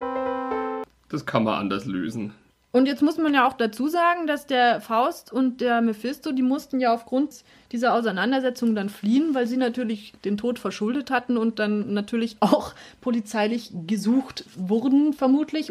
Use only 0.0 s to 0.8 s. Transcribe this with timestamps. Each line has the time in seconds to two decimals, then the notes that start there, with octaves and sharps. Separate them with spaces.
0.01 C4 B4
0.16 C5
0.26 B4
0.51 A4